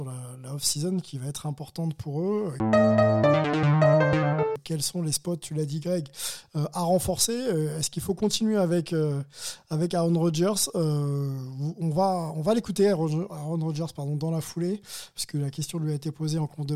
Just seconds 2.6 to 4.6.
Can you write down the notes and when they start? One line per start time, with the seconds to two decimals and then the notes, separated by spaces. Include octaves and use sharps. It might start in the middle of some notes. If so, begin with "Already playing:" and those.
Already playing: A2
2.73 D#5
2.98 D#5
3.23 D3 D5
3.33 D#3
3.44 D3
3.53 D#3
3.63 D3
3.73 D#3
3.82 D3 D#5
3.93 D#3
4.00 D3 C5
4.13 D#3
4.23 D3
4.33 D#3
4.38 A4